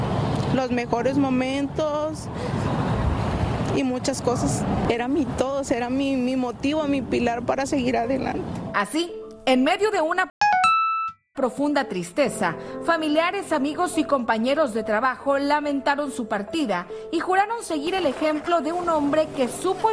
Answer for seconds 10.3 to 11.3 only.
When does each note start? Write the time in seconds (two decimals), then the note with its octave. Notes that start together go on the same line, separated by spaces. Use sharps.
10.41 G#5
10.53 F#5
10.64 E6